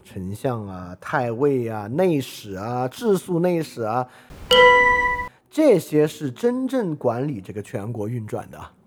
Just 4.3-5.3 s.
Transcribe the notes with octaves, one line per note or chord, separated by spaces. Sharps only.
B4 B5 B6 G7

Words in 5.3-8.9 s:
这些是真正管理这个全国运转的。